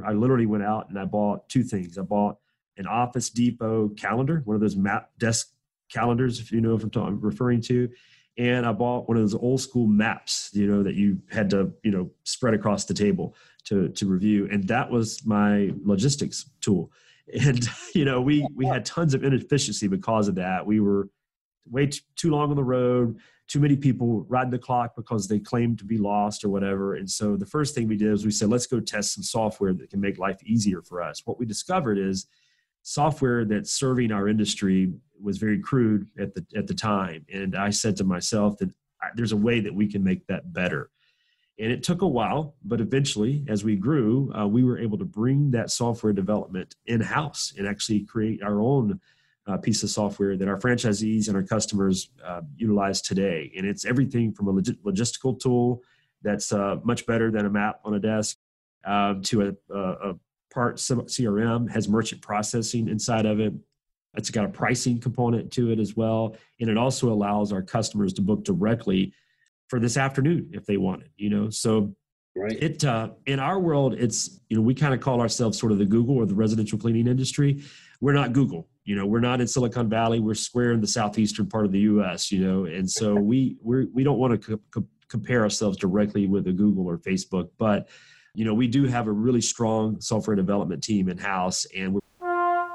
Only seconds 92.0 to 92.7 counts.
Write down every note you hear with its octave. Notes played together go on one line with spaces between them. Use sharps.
F4